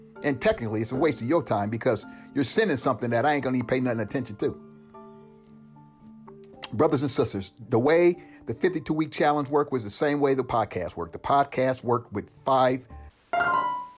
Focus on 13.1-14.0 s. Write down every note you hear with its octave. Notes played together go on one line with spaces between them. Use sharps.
F5
F6
C6
B5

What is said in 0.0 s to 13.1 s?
and technically, it's a waste of your time because you're sending something that I ain't gonna even pay nothing attention to. Brothers and sisters, the way the 52 week challenge worked was the same way the podcast worked. The podcast worked with five